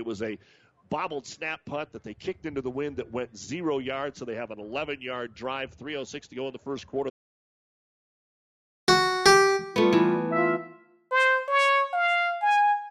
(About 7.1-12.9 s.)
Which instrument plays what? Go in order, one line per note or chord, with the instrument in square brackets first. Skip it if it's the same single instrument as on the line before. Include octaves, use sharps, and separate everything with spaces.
[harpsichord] F#4
G4
[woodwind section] G3 F4 [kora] A3 B3
[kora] E3
[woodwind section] F4 E5
[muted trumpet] C5
C#5
F5
G#5